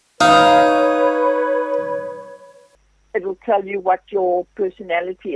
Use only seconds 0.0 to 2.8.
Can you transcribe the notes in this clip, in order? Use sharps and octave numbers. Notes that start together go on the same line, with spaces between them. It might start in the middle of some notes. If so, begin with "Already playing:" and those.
D#4 B4 C#5 F5